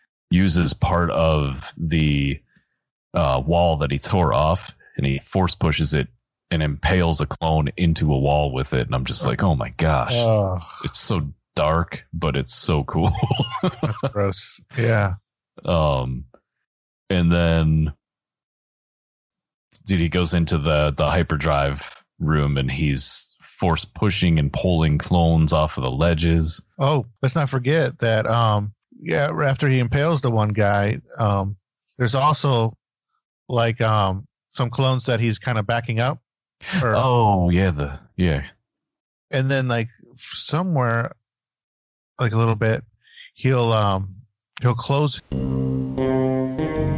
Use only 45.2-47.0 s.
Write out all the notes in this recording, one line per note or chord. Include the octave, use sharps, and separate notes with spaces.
C2
C3
D#3
F#1